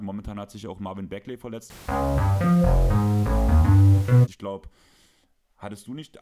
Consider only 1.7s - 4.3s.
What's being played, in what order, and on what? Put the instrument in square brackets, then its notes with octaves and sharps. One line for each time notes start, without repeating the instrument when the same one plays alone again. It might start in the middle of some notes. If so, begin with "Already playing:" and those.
[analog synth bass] C#2
G2
F3
F1
G#2
A1
D#2
G2
B2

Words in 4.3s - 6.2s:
Ich glaube, hattest du nicht.